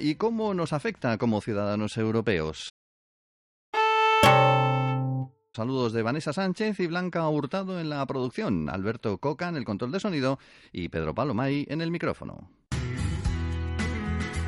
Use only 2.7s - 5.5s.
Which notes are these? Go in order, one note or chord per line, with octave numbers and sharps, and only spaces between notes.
A4
C3 C#5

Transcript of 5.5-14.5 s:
Saludos de Vanessa Sánchez y Blanca Hurtado en la producción, Alberto Coca en el control de sonido y Pedro Palomay en el micrófono.